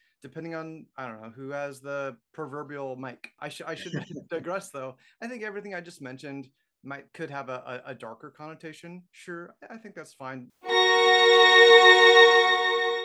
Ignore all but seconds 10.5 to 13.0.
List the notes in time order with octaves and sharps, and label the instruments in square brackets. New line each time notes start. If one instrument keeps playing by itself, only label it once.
[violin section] F#4 A#4 C#6 A#6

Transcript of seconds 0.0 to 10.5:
depending on I don't know who has the proverbial mic. I should I should digress though. I think everything I just mentioned might could have a, a darker connotation. Sure, I think that's fine.